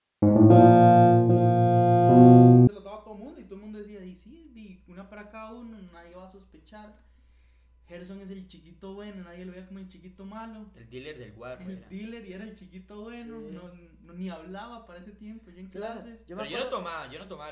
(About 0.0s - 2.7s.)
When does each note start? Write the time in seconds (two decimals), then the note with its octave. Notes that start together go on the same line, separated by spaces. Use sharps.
0.22 G#2
0.36 A2
0.50 A#2 F3
1.29 F3
2.09 B2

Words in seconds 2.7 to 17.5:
se las daba a todo el mundo y todo el mundo decía, y sí, di una para cada uno, nadie va a sospechar. Gerson es el chiquito bueno, nadie lo veía como el chiquito malo. El dealer del guarro. El era. dealer y era el chiquito bueno, Sí. no, no- ni hablaba para ese tiempo, yo en Claro, clases. yo Pero yo no tomaba, yo no tomaba